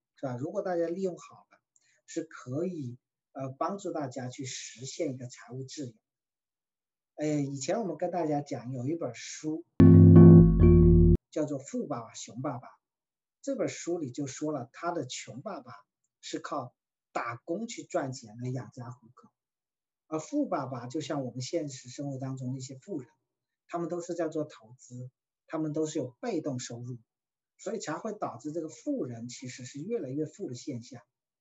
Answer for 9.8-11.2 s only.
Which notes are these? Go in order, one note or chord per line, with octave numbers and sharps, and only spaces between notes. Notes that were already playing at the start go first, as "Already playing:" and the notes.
Already playing: G2 E3 A3 C4 F4
G2
E3 A3 C4 F4
G1
F2 E3 A#3 F4
G1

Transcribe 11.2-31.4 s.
叫做《富爸爸穷爸爸》，这本书里就说了他的穷爸爸是靠打工去赚钱来养家糊口，而富爸爸就像我们现实生活当中那些富人，他们都是在做投资，他们都是有被动收入，所以才会导致这个富人其实是越来越富的现象。